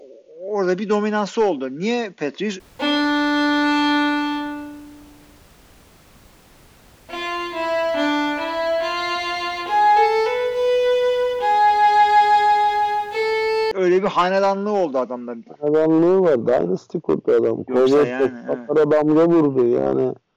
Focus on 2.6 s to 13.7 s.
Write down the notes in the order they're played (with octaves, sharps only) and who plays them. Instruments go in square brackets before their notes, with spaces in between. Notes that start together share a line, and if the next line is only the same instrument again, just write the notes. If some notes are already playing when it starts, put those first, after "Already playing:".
[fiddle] D4
F4
E4
D4
E4
F4
G#4
A4
B4
B4
G#4
A4